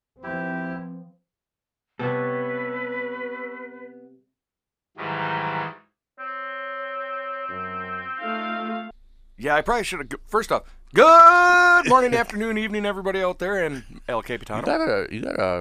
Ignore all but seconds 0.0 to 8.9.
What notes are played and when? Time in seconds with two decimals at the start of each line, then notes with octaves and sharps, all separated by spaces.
0.23 F3 B3 C4 E4 G4
1.99 C3 G3 B3 A4 B4 C#5
4.97 G#2 D#3 E3 F#3 G3
6.19 C4 C#5
7.49 F#2
8.20 A3 D#4 F4 F5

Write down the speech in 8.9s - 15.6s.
Yeah, I probably should have. First off, good morning, afternoon, evening, everybody out there, and El You got a you got a